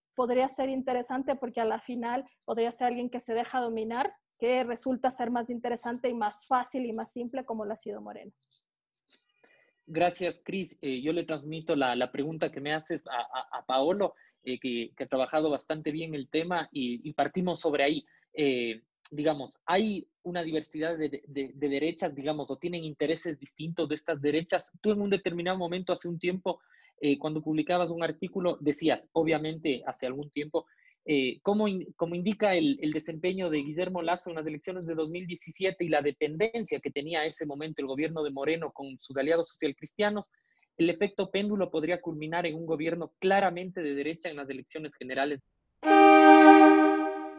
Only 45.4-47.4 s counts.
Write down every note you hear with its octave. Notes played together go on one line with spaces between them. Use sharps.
D#4 G4